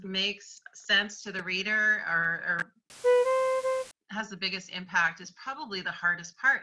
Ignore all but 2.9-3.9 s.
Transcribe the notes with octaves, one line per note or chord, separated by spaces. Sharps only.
B4
C5
C5